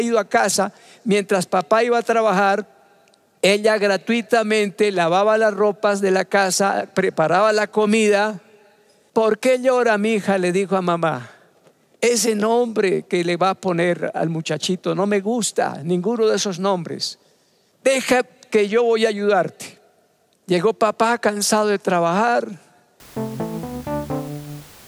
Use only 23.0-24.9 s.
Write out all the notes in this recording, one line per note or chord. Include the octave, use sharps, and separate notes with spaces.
C3 A3
E3 A3
D2 B3
D2 D4
D3 C4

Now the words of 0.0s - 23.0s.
ido a casa mientras papá iba a trabajar. Ella gratuitamente lavaba las ropas de la casa, preparaba la comida ¿Por qué llora mi hija? Le dijo a mamá. Ese nombre que le va a poner al muchachito no me gusta, ninguno de esos nombres. Deja que yo voy a ayudarte. Llegó papá cansado de trabajar